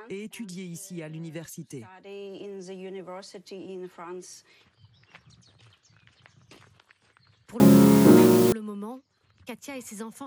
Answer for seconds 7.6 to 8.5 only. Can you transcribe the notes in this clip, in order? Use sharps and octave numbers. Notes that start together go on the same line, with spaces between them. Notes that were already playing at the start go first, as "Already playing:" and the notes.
Already playing: F#2 C#3 F3 G#3
A#2 F#3 A#3 D#4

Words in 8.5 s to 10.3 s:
le moment, Katia et ses enfants